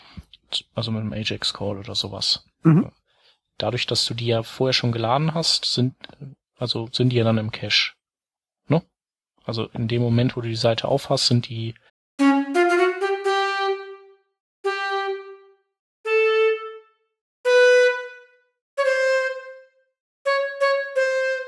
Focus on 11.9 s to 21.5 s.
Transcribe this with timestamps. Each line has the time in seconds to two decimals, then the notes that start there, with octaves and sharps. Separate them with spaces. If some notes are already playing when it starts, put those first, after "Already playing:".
12.19 C#4
12.55 F4
12.69 F4
12.78 F#4
13.01 G4
13.24 G4
14.64 G4
16.05 A4
17.45 B4
18.78 C#5
18.85 C5
20.26 C#5
20.61 C#5
20.96 C5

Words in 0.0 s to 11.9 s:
Also mit einem Ajax Call oder sowas Mhm. Dadurch, dass du die ja vorher schon geladen hast, sind, also sind die ja dann im Cache. Ne? Also in dem Moment, wo du die Seite aufhast, sind die,